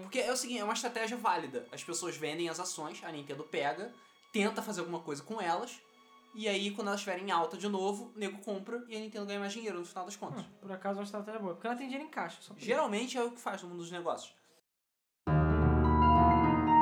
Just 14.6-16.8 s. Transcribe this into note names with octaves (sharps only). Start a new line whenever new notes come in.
D#2
A3
B2
B5
F5
E2
C7
D#4
A#5